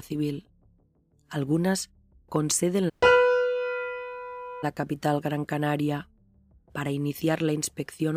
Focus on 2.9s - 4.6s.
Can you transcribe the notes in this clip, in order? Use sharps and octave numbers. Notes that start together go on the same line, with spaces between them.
B4 F6 F#6